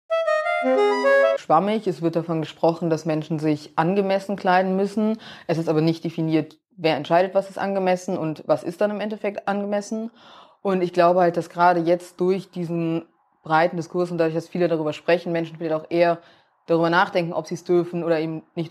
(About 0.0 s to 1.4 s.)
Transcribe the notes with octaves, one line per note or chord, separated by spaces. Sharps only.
E5
D#5
F5
C4
G#4
B5
C#5
E5